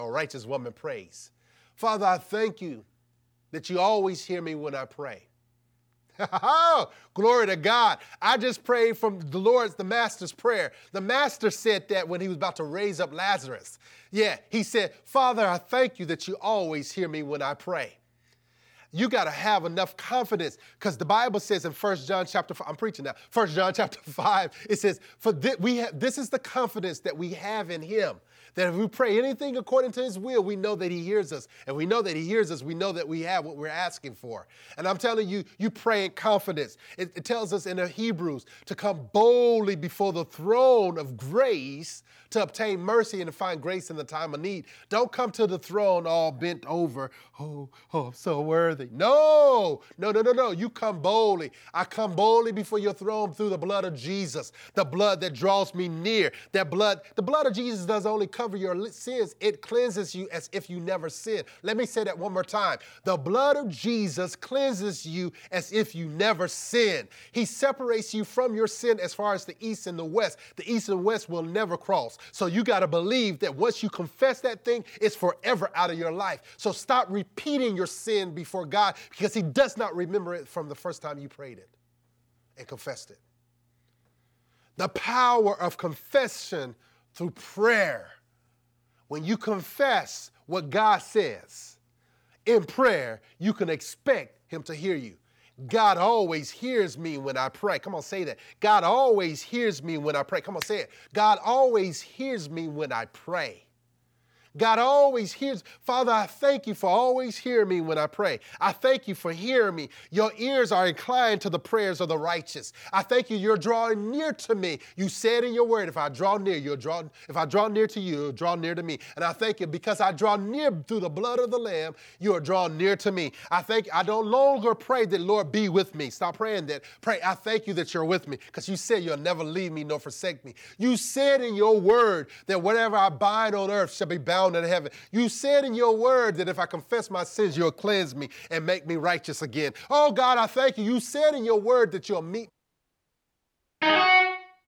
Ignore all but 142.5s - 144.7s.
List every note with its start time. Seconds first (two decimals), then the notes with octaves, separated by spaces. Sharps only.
143.82 D#4
143.89 G#4
143.96 F#4